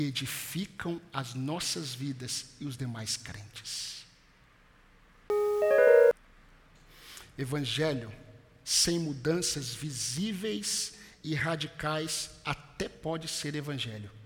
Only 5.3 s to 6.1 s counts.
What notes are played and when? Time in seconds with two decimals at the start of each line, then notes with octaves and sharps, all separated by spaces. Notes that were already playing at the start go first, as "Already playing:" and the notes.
Already playing: G#4
5.62 D#5
5.71 C#5
5.78 B4
5.87 A#4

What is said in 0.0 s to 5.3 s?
edificam as nossas vidas e os demais crentes.